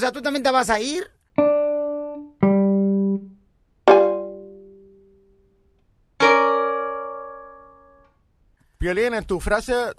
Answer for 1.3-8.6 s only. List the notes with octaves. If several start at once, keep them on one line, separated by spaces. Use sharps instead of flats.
D4
G3
G3 F4 G#5
C#4 A#4 D5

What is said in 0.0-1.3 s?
O sea, tú también te vas a ir.